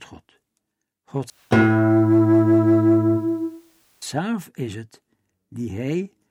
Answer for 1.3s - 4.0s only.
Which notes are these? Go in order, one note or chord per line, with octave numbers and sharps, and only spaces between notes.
A2 E4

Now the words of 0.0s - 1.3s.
God. God